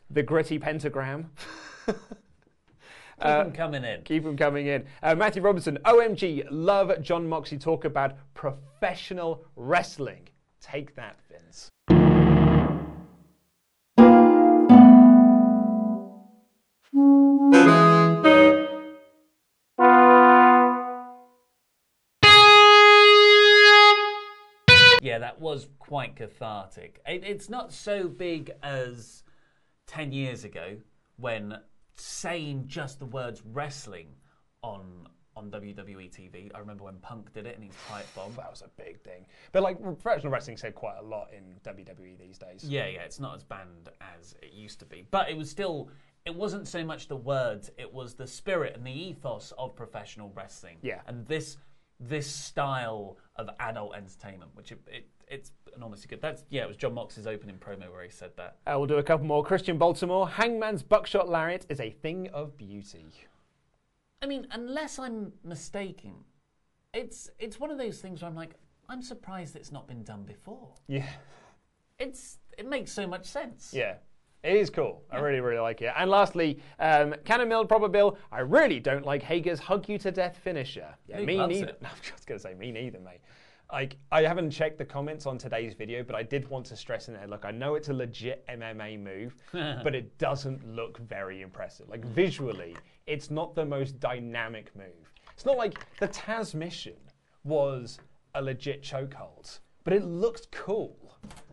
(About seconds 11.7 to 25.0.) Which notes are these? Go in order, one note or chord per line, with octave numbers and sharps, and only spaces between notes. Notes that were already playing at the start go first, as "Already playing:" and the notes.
D1 D2 D#3 F3
A#3 D#4 F4 G4 G#4 B4
G3 A3 B3
C#4
C#4
F3 F#3 B4
E3 G#3 G#4
G2 D#4 C#5
B3 F4 B4
G#4
B4